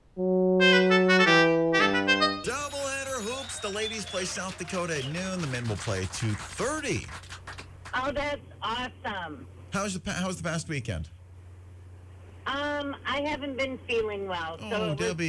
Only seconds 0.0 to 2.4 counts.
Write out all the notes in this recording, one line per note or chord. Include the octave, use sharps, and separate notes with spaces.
F#3
C5
B4
A4
F#4
A4
E3 G4
G4
G2 A4
B4
C5
D#5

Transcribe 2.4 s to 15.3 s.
Doubleheader hoops. The ladies play South Dakota at noon. The men will play 2:30. Oh, that's awesome. How's the how's the past weekend? Um, I haven't been feeling well, so Oh, it was Debbie.